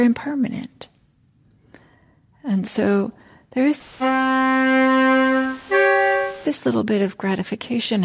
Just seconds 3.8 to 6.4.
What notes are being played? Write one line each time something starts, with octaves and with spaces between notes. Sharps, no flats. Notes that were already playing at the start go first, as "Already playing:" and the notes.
C4
G4 C#5